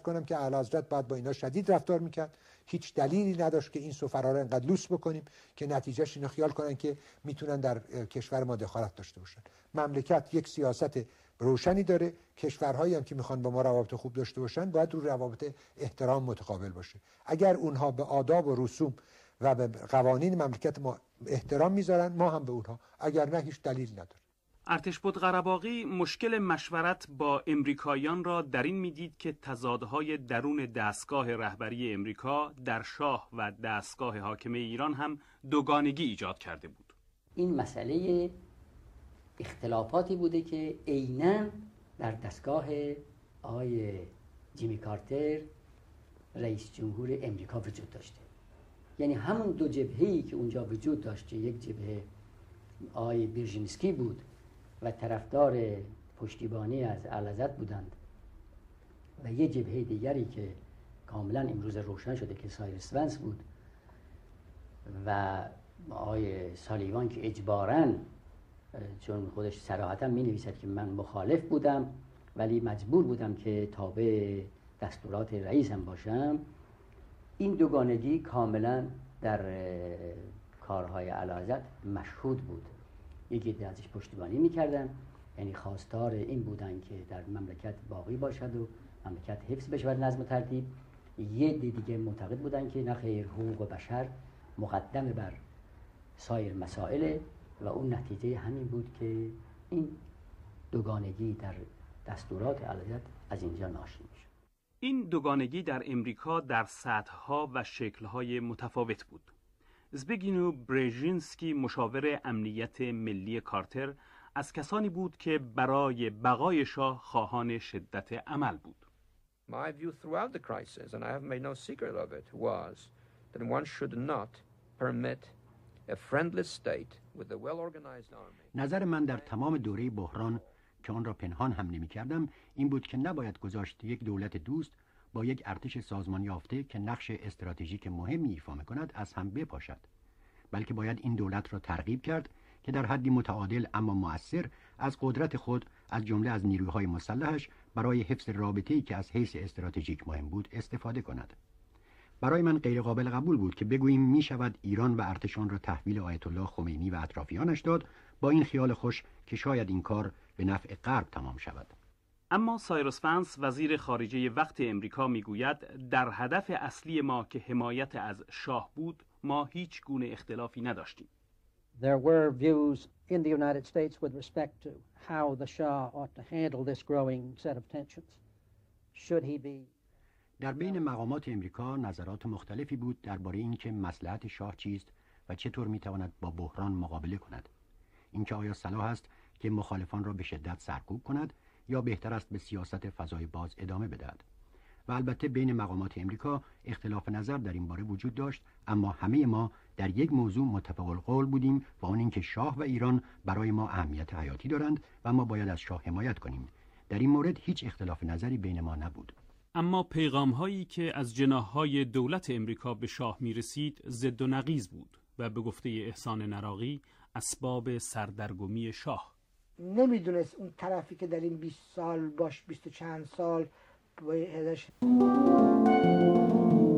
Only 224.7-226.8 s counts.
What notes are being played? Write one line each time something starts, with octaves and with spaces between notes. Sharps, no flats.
B3
G4
C#4
F4
A3
F#5
F3
F4
A#3
A3
D#3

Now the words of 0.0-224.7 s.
کنم که اعلیحضرت باید با اینا شدید رفتار می‌کرد. هیچ دلیلی نداشت که این سفرا رو انقدر لوس بکنیم که نتیجهش اینا خیال کنن که می‌تونن در کشور ما دخالت داشته باشن. مملکت یک سیاست روشنی داره. کشورهایی هم که می‌خوان با ما روابط خوب داشته باشن باید رو روابط احترام متقابل باشه. اگر اونها به آداب و رسوم و به قوانین مملکت ما احترام می‌ذارن ما هم به اونها اگر نه هیچ دلیل نداره. ارتش بود قرباقی مشکل مشورت با امریکایان را در این می‌دید که تضادهای درون دستگاه رهبری امریکا در شاه و دستگاه حاکمه ایران هم دوگانگی ایجاد کرده بود. این مسئله اختلافاتی بوده که عینا در دستگاه آقای جیمی کارتر رئیس جمهور امریکا وجود داشته. یعنی همون دو جبهه‌ای که اونجا وجود داشته یک جبهه آقای بیرژینسکی بود و طرفدار پشتیبانی از علازت بودند و یه جبهه دیگری که کاملا امروز روشن شده که سایرس ونس بود و آقای سالیوان که اجباراً چون خودش صراحتا می نویسد که من مخالف بودم ولی مجبور بودم که تابع دستورات رئیسم باشم. این دوگانگی کاملا در کارهای علازت مشهود بود. یکی ازش پشتیبانی می‌کردن یعنی خواستار این بودن که در مملکت باقی باشد و مملکت حفظ بشه بر نظم و ترتیب. یه دیگه معتقد بودن که نخیر حقوق بشر مقدم بر سایر مسائل و اون نتیجه همین بود که این دوگانگی در دستورات علایت از اینجا ناشی میشه این دوگانگی در امریکا در سطحها و شکلهای متفاوت بود زبگینو برژینسکی مشاور امنیت ملی کارتر از کسانی بود که برای بقای شاه خواهان شدت عمل بود. My view throughout the crisis, and I have made no secret of it, was that one should not permit a friendly state with a well-organized army. نظر من در تمام دوره بحران که آن را پنهان هم نمی کردم این بود که نباید گذاشت یک دولت دوست با یک ارتش سازمان یافته که نقش استراتژیک مهمی ایفا کند از هم بپاشد. بلکه باید این دولت را ترغیب کرد که در حدی متعادل اما مؤثر از قدرت خود از جمله از نیروهای مسلحش برای حفظ رابطه‌ای که از حیث استراتژیک مهم بود استفاده کند. برای من غیرقابل قبول بود که بگوییم می شود ایران و ارتشان را تحویل آیت الله خمینی و اطرافیانش داد با این خیال خوش که شاید این کار به نفع غرب تمام شود. اما سایروس فنس وزیر خارجه وقت امریکا می‌گوید در هدف اصلی ما که حمایت از شاه بود ما هیچ گونه اختلافی نداشتیم. There were views in the United States with respect to how the Shah ought to handle this growing set of tensions. Should he be در بین مقامات امریکا نظرات مختلفی بود درباره اینکه مصلحت شاه چیست و چطور می‌تواند با بحران مقابله کند. اینکه آیا صلاح است که مخالفان را به شدت سرکوب کند یا بهتر است به سیاست فضای باز ادامه بدهد؟ و البته بین مقامات امریکا اختلاف نظر در این باره وجود داشت اما همه ما در یک موضوع متفق قول بودیم و آن اینکه شاه و ایران برای ما اهمیت حیاتی دارند و ما باید از شاه حمایت کنیم. در این مورد هیچ اختلاف نظری بین ما نبود. اما پیغام هایی که از جناح های دولت امریکا به شاه می رسید زد و نقیز بود و به گفته احسان نراقی اسباب سردرگمی شاه. نمی‌دونست اون طرفی که در این 20 سال باش 20 چند سال ازش